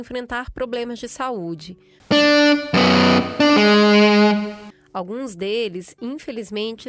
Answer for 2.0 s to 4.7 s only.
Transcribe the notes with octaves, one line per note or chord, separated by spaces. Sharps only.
D4
F#2 B3
D4
G#3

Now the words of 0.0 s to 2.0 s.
enfrentar problemas de saúde.